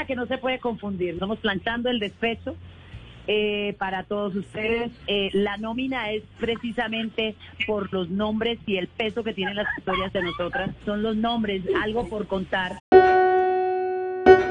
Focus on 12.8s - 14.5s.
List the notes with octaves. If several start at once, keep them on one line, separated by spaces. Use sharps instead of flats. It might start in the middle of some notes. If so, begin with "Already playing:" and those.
F#4
F#4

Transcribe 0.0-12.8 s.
que no se puede confundir. Estamos planchando el despecho eh, para todos ustedes. Eh, la nómina es precisamente por los nombres y el peso que tienen las historias de nosotras. Son los nombres, algo por contar